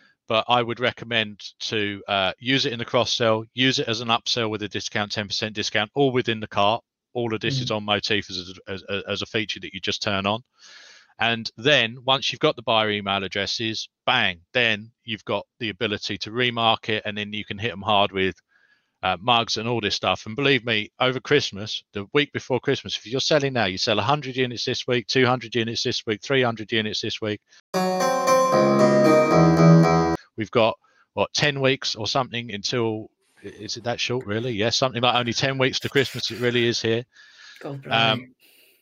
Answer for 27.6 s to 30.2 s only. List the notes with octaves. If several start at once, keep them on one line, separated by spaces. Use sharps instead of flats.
F#3
C4
C4
C#2
B2
D#3
E2
E2
E2